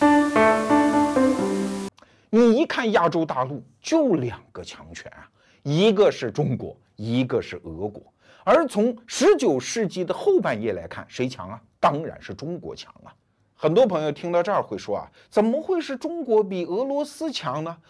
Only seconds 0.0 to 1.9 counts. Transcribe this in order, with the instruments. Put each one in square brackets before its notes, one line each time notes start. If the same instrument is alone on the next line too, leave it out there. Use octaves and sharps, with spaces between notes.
[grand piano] D4
A3
D4
D4
C4
G3